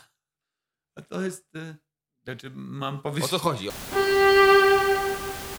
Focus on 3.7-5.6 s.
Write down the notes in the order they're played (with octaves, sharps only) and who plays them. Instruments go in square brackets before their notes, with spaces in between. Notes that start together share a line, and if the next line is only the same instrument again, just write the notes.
[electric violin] G4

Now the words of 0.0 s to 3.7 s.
A to jest... y, Znaczy, mam powiedzieć... O co chodzi?